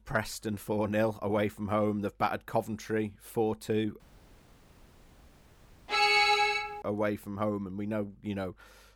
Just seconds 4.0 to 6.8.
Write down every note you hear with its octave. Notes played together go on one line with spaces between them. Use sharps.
G#4 E6 C#7